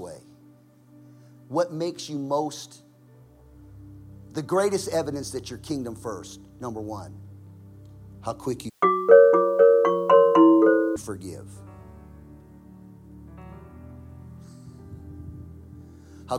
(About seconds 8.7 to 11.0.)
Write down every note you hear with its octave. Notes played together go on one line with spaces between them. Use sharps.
F#4 D6
A#4 C#5
F4 D6
A#4 C#5
F4 C#6
A#4 C#5 C6
E4 C6
A4 C5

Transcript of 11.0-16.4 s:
forgive. How